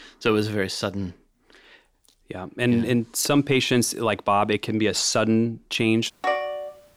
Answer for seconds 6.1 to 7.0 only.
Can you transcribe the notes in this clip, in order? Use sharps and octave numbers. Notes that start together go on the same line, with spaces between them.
F#4 D5